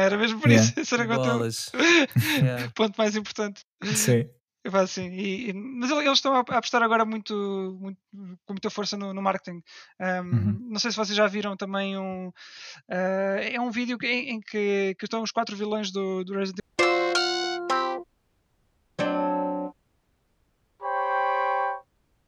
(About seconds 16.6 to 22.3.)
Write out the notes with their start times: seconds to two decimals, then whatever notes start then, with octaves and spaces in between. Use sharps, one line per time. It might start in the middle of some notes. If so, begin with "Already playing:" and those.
16.79 F4 F#4 C5 D5 E6
17.15 F#5 F6
17.70 C4 G4 B5
18.99 F#3 C4 D4
20.82 G4 C5 C#5 G5 B5 C#6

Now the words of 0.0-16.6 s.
Era mesmo por yeah. isso. Esse era o yeah. ponto mais importante. Sim. Assim, e, e, mas eles estão a apostar agora muito, muito com muita força no, no marketing. Um, uhum. Não sei se vocês já viram também um. Uh, é um vídeo em, em que, que, estão os quatro vilões do, do Resident